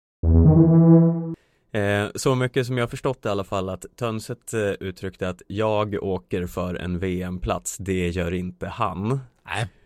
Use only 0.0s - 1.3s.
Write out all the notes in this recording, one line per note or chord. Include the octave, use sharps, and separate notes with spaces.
E2
E2
D#3
E3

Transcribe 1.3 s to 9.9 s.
Eh, så mycket som jag förstått i alla fall att Tönset eh, uttryckte att jag åker för en VM-plats, det gör inte han. Nej,